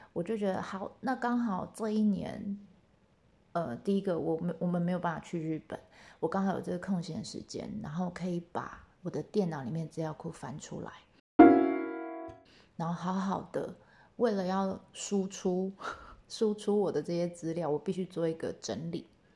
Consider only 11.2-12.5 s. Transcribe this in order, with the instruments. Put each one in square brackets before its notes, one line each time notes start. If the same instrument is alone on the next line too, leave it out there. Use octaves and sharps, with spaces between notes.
[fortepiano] C#4 E4 F#4 A#4 E5 F5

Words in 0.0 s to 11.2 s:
我就觉得好，那刚好这一年，呃，第一个我们我们没有办法去日本，我刚好有这个空闲时间，然后可以把我的电脑里面资料库翻出来，